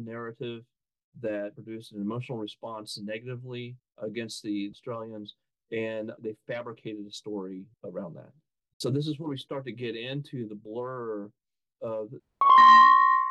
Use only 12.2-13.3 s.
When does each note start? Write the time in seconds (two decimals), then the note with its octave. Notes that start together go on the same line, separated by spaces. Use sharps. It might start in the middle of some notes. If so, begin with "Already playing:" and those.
12.41 C#6
12.50 C6
12.58 A#6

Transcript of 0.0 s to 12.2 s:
narrative that produced an emotional response negatively against the Australians and they fabricated a story around that. So this is where we start to get into the blur of